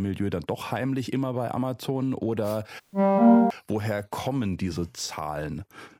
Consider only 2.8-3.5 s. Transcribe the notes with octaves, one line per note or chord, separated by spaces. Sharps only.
G3
A#3